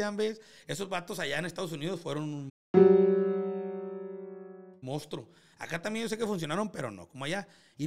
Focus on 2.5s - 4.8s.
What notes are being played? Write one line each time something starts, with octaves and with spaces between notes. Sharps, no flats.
F#3 G3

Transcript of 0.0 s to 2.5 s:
han visto. Esos vatos allá en Estados Unidos fueron un